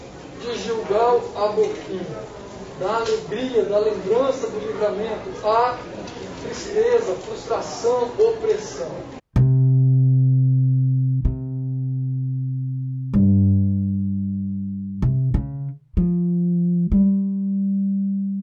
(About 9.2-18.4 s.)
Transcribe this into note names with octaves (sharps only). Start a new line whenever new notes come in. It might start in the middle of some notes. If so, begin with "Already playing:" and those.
C3
C3
G2
C3
C#3
F3
G3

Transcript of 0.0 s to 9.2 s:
de Gilgal a Boquim, da alegria, da lembrança do livramento, a tristeza, frustração, opressão.